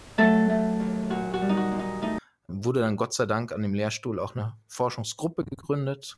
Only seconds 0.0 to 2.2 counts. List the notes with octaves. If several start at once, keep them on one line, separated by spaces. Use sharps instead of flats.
F#3 A3 A4
A3
D#2
A#2 F#4
F#4
G3
D#4
F#4
A#2
D#4
A3 D#4